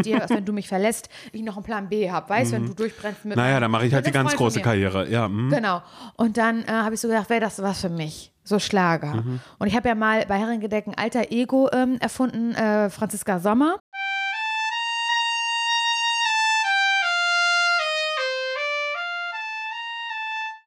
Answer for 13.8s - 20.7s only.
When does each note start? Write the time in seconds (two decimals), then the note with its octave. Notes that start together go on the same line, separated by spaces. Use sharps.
13.94 G5
14.33 A5
14.71 A#5
15.10 A#5
16.25 A5
16.64 G5
17.02 F5
17.79 D#5
18.17 C5
18.56 D5
18.95 F5
19.33 A5
19.72 A#5
20.10 A5